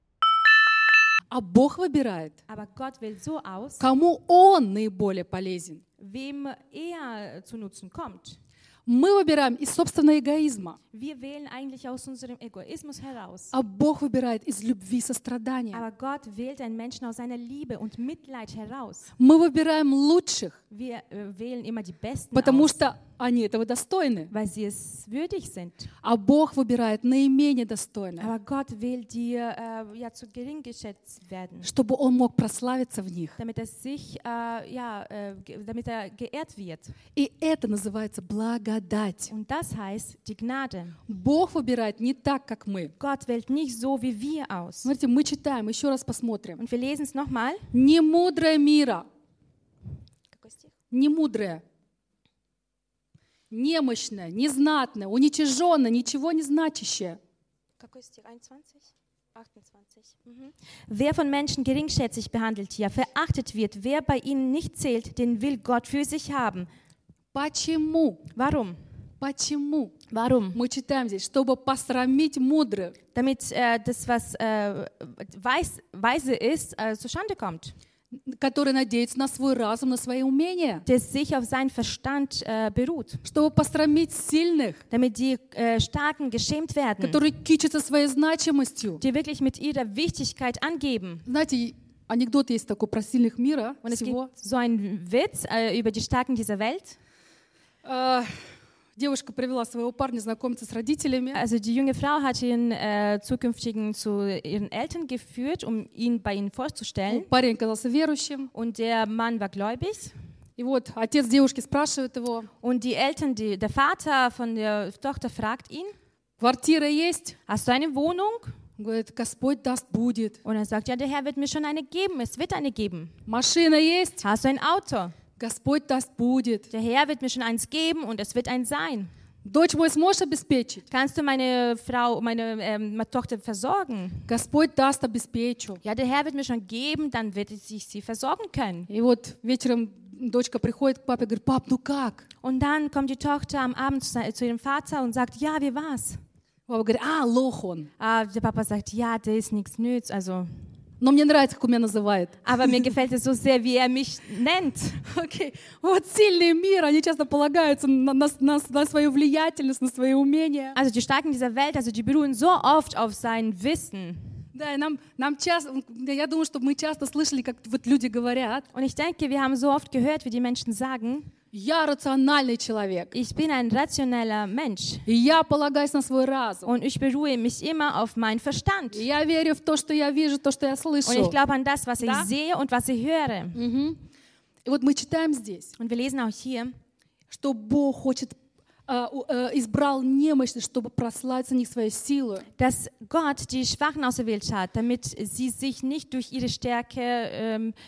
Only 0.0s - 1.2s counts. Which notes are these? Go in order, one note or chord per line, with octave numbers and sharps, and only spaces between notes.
E6
A6 E7
E6
A6 E7